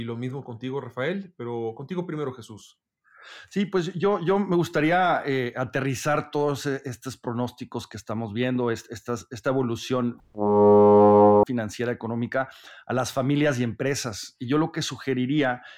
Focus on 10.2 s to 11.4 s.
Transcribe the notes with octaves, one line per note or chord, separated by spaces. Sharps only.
G#2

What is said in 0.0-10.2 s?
lo mismo contigo, Rafael, pero contigo primero, Jesús. Sí, pues yo, yo me gustaría eh, aterrizar todos e, estos pronósticos que estamos viendo, esta, esta evolución